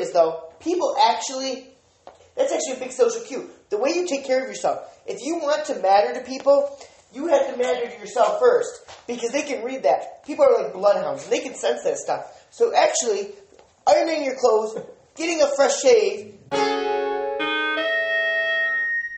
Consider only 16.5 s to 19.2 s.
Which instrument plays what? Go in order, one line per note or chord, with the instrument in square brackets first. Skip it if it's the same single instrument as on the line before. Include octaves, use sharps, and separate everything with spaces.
[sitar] C#4 G#4 A4 [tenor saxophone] F#4 [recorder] C#5
[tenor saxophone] D#4
[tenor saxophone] E5 [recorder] A#6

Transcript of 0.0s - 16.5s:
is though, people actually, that's actually a big social cue. The way you take care of yourself. If you want to matter to people, you have to matter to yourself first. Because they can read that. People are like bloodhounds, and they can sense that stuff. So actually, ironing your clothes, getting a fresh shave,